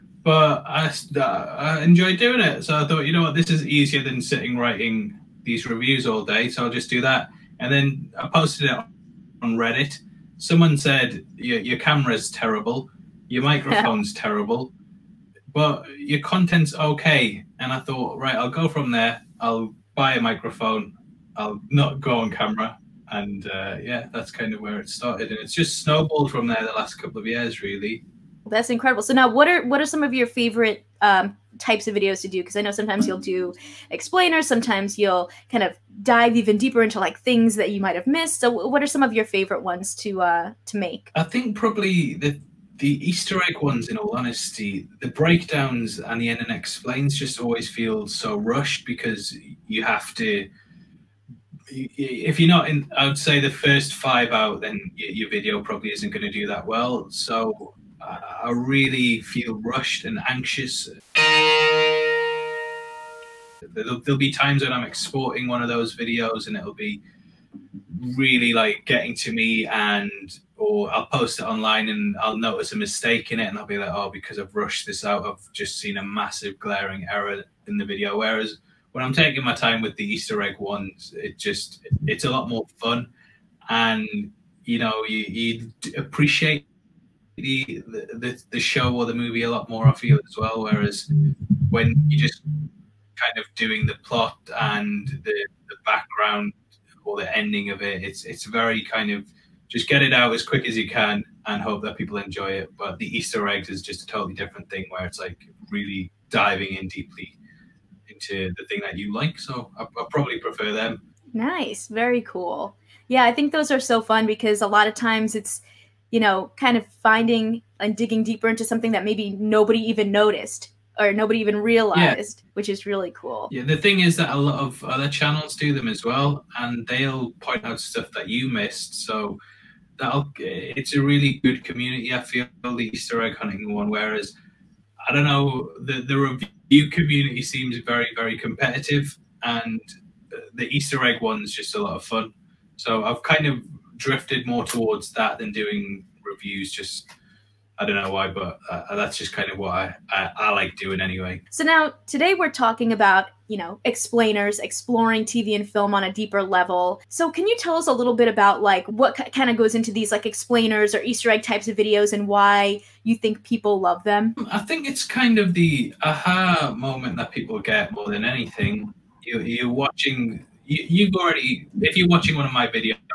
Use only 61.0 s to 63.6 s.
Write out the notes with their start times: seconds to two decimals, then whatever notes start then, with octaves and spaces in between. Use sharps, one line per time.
61.17 A#4 D#5